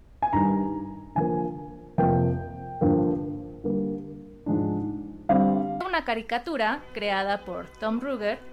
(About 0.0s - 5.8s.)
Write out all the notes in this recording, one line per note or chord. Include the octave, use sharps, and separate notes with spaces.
G#5
G2 D#3 G3 A#5
D3 F3 A#3 G#5
F2 C3 F3 A#3 G5
G2 D3 F3 A#3
D3 G3 A#3
G#2 F3 G#3 D4
D3 G3 C4 F5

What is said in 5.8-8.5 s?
una caricatura creada por Tom Ruger,